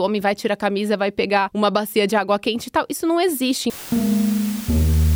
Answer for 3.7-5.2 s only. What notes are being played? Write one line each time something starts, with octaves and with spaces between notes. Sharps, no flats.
G#3 A#3
D#2 A#3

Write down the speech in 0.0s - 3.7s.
homem vai tirar a camisa, vai pegar uma bacia de água quente e tal. Isso não existe.